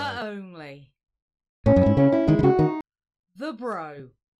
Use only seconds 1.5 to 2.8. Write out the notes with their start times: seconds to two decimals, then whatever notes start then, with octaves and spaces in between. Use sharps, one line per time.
1.66 A2 C#4
1.76 F#2
1.82 G#2 E4
1.97 C#3 C#4
2.12 E4
2.27 D#3 G#3
2.39 D#3
2.43 C#3 F#4
2.59 D#3 D#4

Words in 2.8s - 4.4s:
the bro,